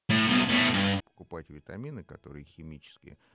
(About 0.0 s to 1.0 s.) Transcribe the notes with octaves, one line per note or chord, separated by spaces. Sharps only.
A2
C2 B2
B2 A3
G2